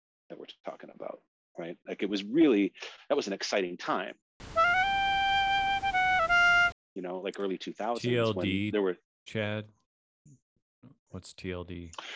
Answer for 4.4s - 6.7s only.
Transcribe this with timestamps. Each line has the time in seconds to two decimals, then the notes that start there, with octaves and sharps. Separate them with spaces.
4.56 E5
4.64 F5
4.74 F#5
4.83 G5
5.82 G5
5.93 F#5
6.19 E5
6.28 F5